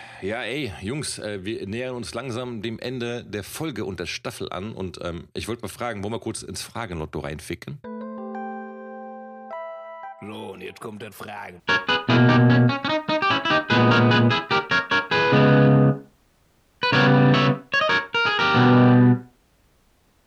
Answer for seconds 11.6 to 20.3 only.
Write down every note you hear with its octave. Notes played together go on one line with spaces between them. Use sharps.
A#4 C#5
G#4 B4
B2 A#3 E4 G#4
D#4 G4
C#4
C#4
C#4
D#4
D#4
G4
C#4 E4
E4
D#4 G4
A#2 G#3 B3 G#4 B4
A#4 C#5
G#4 B4
E4 G#4
G4 A#4
A#4 C#5
A#4 C#5
G#4 B4
C#3 G#3 B3
B4
C#3 G3 B3 A#4 C#5
C#5 E5
C#5
D#5
A#4 C#5
A#4
G#4
G4 A#4
B2 G3 B3